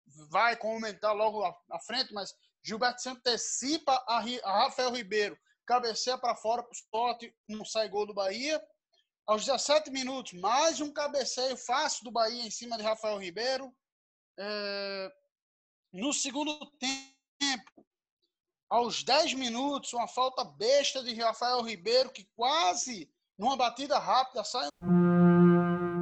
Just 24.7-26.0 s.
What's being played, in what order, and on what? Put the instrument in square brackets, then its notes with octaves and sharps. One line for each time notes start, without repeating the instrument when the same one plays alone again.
[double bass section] F3